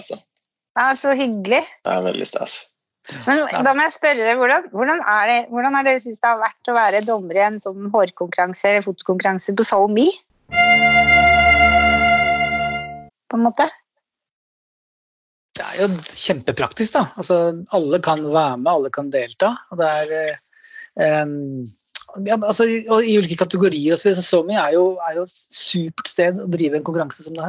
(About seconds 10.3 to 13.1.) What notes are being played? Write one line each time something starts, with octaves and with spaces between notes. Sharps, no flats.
D2 F5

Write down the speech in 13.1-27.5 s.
på en måte? Det er jo kjempepraktisk, da. Altså, alle kan være med, alle kan delta. Og det er em, ja, altså, i, I ulike kategorier. så SoMe er jo, er jo et supert sted å drive en konkurranse som det